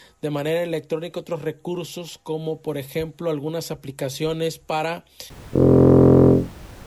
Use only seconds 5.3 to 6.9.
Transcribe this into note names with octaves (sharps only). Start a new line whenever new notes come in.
F1